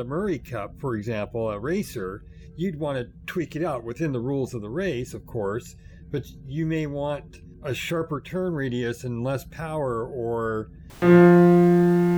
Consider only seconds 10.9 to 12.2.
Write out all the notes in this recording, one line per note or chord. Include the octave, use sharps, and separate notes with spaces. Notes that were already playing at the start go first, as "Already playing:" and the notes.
F3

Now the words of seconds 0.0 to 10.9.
murray cup for example a racer you'd want to tweak it out within the rules of the race of course but you may want a sharper turn radius and less power or